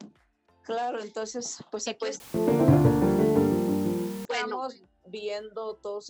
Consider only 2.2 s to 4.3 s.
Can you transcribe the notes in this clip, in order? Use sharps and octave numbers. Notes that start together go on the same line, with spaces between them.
F3 A3
D3 A#3 D4
C4 E4
D2 D4 F4
D2 A#3 D4
F3 G3 A#3
D3 A3
G2 G3 A#3
F3
G2
F3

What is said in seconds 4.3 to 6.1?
bueno. estamos viendo todos